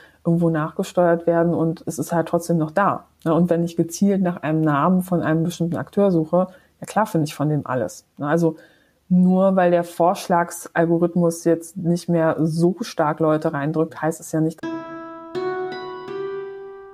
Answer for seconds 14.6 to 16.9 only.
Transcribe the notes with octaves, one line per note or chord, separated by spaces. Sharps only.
E4
F#4
B5
G4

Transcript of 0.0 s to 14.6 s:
irgendwo nachgesteuert werden und es ist halt trotzdem noch da. Ne? Und wenn ich gezielt nach einem Namen von einem bestimmten Akteur suche, ja klar finde ich von dem alles. Ne? Also nur weil der Vorschlagsalgorithmus jetzt nicht mehr so stark Leute reindrückt, heißt es ja nicht,